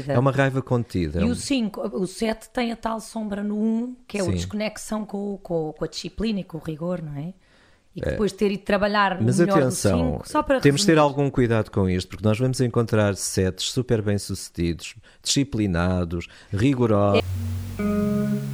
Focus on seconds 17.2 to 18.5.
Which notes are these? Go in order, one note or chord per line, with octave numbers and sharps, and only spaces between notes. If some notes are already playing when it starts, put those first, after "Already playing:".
Already playing: F#2
A#3
F#1
F#3 G#3
C#3
C#4